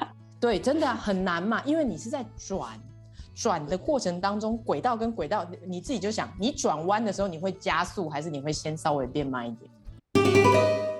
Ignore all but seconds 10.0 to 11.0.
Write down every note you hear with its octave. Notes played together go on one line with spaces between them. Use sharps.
G4
F#4
G4
B4
D#5